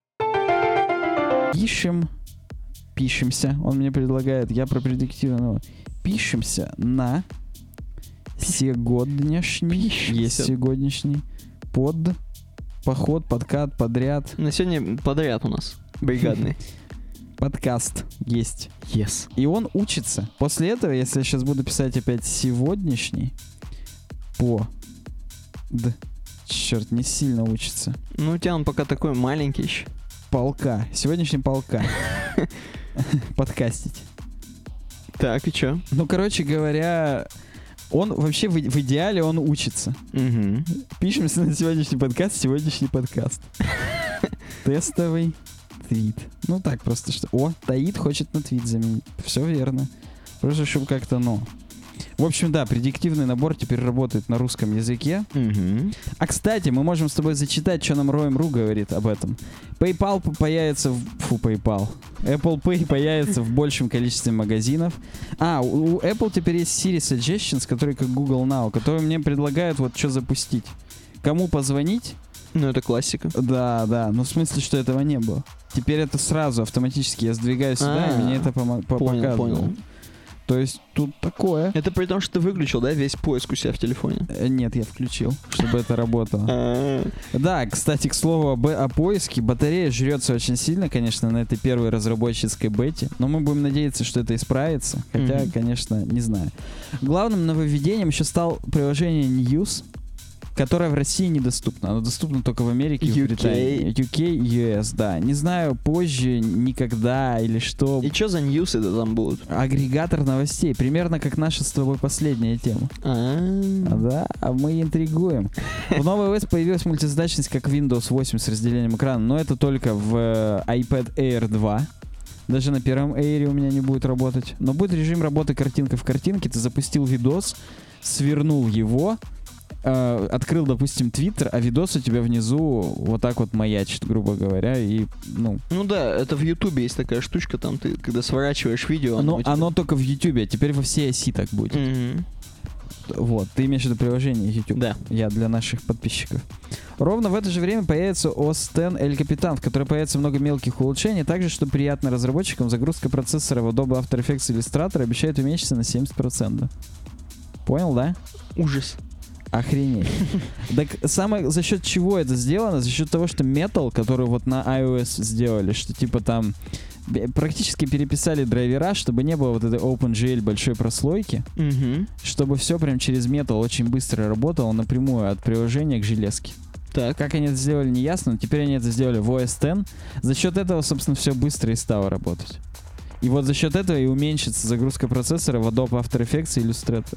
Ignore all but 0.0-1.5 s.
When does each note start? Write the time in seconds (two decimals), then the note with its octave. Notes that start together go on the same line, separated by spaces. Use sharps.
0.20 A4 A5
0.34 G4 G5
0.48 F4 F5
0.62 A4 A5
0.76 G4 G5
0.89 F4 F5
1.03 E4 E5
1.17 D4 D5
1.30 C4 C5